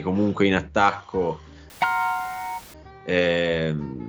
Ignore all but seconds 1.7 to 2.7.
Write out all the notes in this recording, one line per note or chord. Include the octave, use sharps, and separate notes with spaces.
F#5 A#5 C6 F6